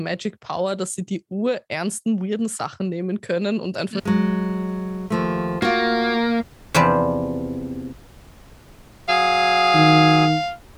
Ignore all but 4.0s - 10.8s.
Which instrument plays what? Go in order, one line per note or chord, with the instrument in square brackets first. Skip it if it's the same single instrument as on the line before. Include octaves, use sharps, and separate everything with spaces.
[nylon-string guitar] F#3 G#3
D#2 F3 A3
[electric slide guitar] A#3 [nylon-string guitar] F4 F#4
[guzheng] E2 C3 F3 B4 C5 D5
[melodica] F#3 G#4 D#6 [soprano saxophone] F5
[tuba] D#3